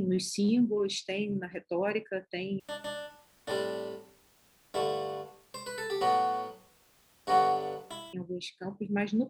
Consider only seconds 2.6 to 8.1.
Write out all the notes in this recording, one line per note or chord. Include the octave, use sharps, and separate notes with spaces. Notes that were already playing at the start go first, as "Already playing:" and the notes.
D4
D4
A2 G3 C4 D4
G2 D3 A3 E4
C5
B4
A4
G4
A2 F#3 B3 F#4
G2 D3 F#3 B3 F#4
E4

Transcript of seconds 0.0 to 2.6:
nos símbolos, tem na retórica, tem